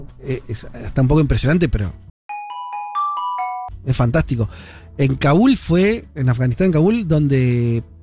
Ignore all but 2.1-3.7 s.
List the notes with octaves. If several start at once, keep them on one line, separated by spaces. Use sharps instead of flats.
G#5
B5
G#5
D6
B5
F#5